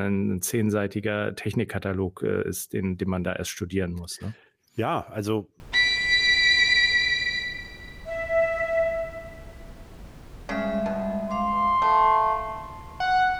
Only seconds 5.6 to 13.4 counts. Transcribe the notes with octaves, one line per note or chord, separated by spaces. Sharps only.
B6 D7
E5
C#3 G3 G#3 E5
B2
F5 C6 D6
A3
F#5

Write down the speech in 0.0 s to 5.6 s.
ein zehnseitiger Technikkatalog äh, ist, den, den man da erst studieren muss. Ne? Ja, also